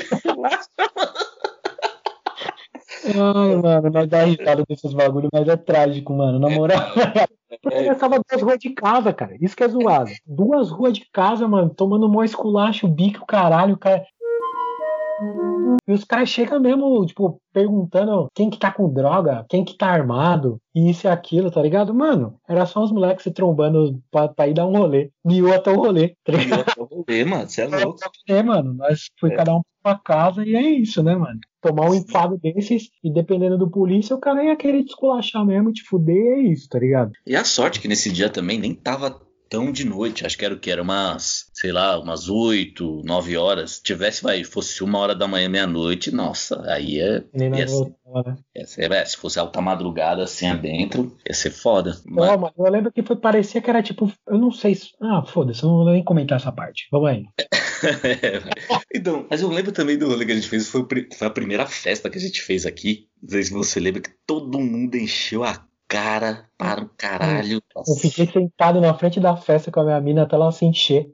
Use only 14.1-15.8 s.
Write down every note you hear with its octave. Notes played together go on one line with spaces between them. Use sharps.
A#4
C6
B5
D#5
D#5
G#3
F4
B3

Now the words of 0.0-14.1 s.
relaxa. Ai, mano, nós dá risada desses bagulho, mas é trágico, mano. Na moral. Porque É. começava duas ruas de casa, cara. Isso que é zoado. Duas ruas de casa, mano, tomando mó esculacho, bico, caralho, cara.